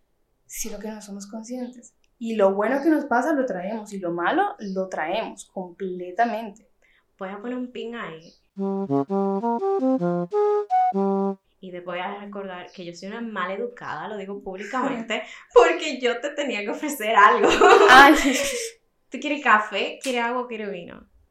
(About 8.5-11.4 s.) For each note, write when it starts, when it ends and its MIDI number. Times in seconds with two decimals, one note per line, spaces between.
8.57 8.86 55
8.88 9.01 49
9.09 9.40 55
9.41 9.57 58
9.60 9.78 67
9.80 9.95 60
9.99 10.23 53
10.32 10.58 68
10.70 10.89 78
10.93 11.30 55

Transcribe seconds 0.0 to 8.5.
sino que no somos conscientes. Y lo bueno que nos pasa lo traemos y lo malo lo traemos completamente. Voy a poner un pin ahí